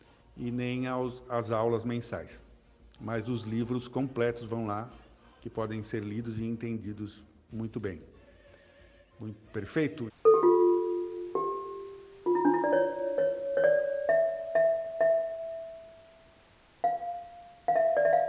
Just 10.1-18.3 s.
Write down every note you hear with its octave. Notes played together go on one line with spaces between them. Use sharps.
A4
G4
F4
G4
F4
E4
D4
E4
D5
C#5
C#5
C#5
D5
E5
E5
E5
F5
F5
E5
D5
E5
F5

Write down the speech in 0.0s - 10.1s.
e nem aos, às aulas mensais. Mas os livros completos vão lá, que podem ser lidos e entendidos muito bem. Muito perfeito?